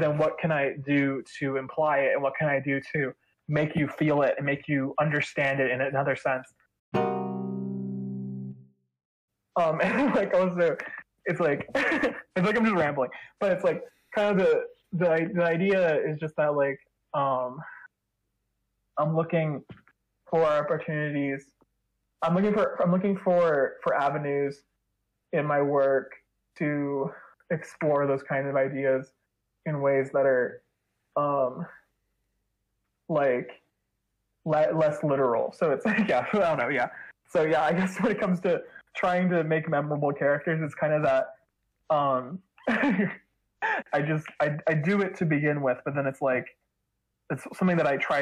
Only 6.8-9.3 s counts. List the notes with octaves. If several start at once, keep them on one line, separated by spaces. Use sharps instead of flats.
C3 G3 F#4 A#4 D#5 F5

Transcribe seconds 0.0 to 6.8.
then, what can I do to imply it, and what can I do to make you feel it and make you understand it in another sense?